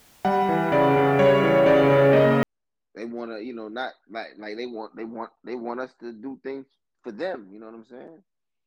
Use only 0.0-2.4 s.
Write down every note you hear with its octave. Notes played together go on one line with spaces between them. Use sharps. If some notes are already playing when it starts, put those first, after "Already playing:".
G3 F#5
E3
C#3 D5
C#3
G3 C#5
E3
C#3 D5
C#3
A#3 D#5